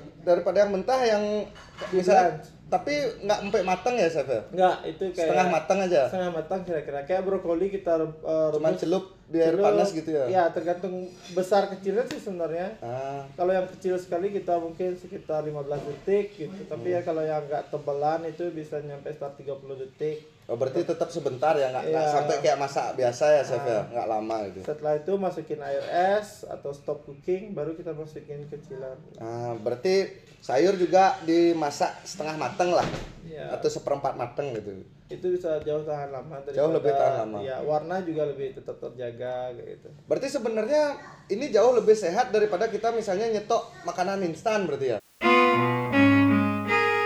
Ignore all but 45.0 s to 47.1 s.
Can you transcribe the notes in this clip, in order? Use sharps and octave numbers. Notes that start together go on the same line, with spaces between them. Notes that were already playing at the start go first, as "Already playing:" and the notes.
B3 F4
B2
G#2 C#4
G#3
G#4 A#4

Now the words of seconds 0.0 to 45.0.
daripada yang mentah yang misalnya tapi nggak sampai matang ya chef enggak itu kayak Setengah matang aja. setengah matang kira-kira kayak brokoli kita uh, Cuman rebus, celup di air celup. panas gitu ya? ya tergantung besar kecilnya sih sebenarnya Ah, kalau yang kecil sekali kita mungkin sekitar 15 detik gitu tapi ya kalau yang agak tebalan itu bisa nyampe sekitar 30 detik oh, berarti tetap sebentar ya nggak Iya. sampai kayak masak biasa ya chef ya? Nggak lama gitu. setelah itu masukin air es atau stop cooking baru kita masukin ke chiller Ah, berarti sayur juga dimasak setengah matang lah ya atau seperempat matang gitu. itu bisa jauh tahan lama daripada, Jauh lebih tahan lama. ya warna juga lebih tetap terjaga gitu Berarti sebenarnya ini jauh lebih sehat daripada kita misalnya nyetok makanan instan berarti ya?